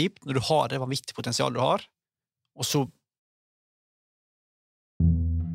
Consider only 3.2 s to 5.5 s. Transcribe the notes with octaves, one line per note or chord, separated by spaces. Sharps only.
E2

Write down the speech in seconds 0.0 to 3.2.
kjipt når du har det vanvittige potensialet du har, og så